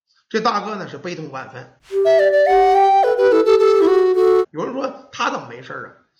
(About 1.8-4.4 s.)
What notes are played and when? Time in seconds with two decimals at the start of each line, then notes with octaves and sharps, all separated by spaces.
1.91 G4
2.05 E5
2.19 D5
2.32 D5
2.47 G4 F#5
2.75 G5
3.03 A4 B4
3.17 G4 B4
3.31 E4 A4
3.45 G4 A4
3.59 G4 A4
3.81 E4
3.87 F#4
4.15 F#4 A4